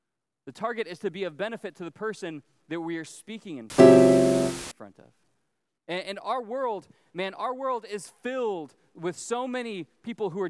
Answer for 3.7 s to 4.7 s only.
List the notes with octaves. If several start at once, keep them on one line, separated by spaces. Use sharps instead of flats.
C#2 F#3 C4 G4 C#5 E5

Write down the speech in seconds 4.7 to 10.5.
front of. And, and our world, man, our world is filled with so many people who are